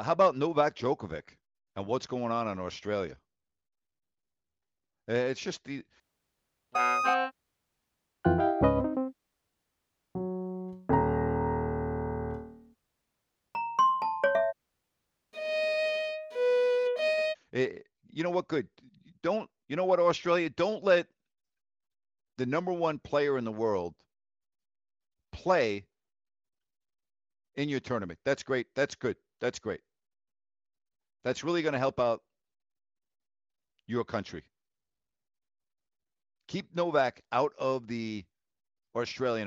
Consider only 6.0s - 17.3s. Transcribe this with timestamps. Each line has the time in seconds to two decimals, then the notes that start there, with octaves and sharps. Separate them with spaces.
6.75 B2 C#5 F#5 D#6
7.05 C4 C5 F#5 G#5
8.25 F2 E3 F4 G5 F#6
8.38 E4 G4 D#5 F5 G5
8.61 C#2 G#2 C#4 B4 D#5 B5
8.80 C4 D#4
8.97 C4
10.15 F#3
10.89 D#1 A#5
13.55 A#5
13.79 C6
14.02 A5
14.24 C#5
14.35 E5
15.38 D#5
16.34 B4
16.98 D#5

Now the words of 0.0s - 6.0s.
how about Novak Djokovic and what's going on in Australia? Uh, It's just the,